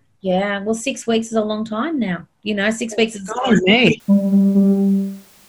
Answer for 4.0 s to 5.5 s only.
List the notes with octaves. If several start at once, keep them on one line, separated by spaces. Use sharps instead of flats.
G3
G3
G3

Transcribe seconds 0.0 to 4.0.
Yeah. Well, six weeks is a long time now. You know, six weeks is. Oh, Me.